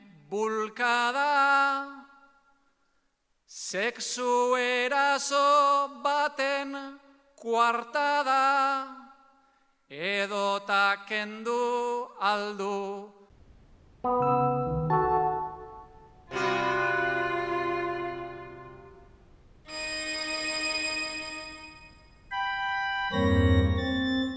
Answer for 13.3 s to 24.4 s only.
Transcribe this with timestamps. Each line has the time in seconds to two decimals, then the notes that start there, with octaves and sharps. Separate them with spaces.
14.04 B3
14.20 C#3 E6
14.66 C2 D#3
14.90 F#4 A4 A5
16.31 C3 G3 F4 F#4
19.68 D#4 D#7
22.32 G5 B5
23.12 E2 G2 A#3 C4 C#5 A#6
23.77 C4 A6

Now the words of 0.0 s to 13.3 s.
bulkada, sexu eraso baten kuartada, edota kendu aldu